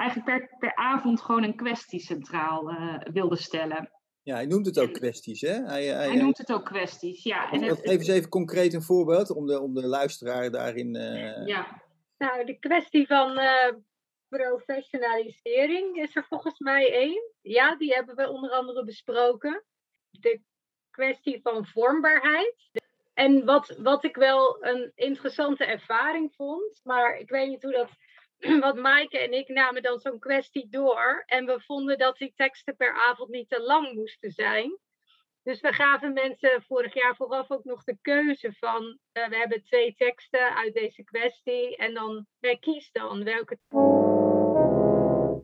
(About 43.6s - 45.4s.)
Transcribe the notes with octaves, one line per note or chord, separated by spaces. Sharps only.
G#2 F#3 A3 C#4
C#2 C3 E3 G#3 D#4